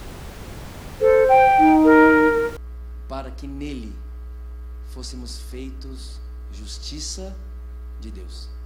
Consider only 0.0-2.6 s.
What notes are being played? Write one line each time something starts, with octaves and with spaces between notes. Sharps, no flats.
A4 C5
G5
D#4
A#4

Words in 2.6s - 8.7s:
para que nele fôssemos feitos justiça de Deus.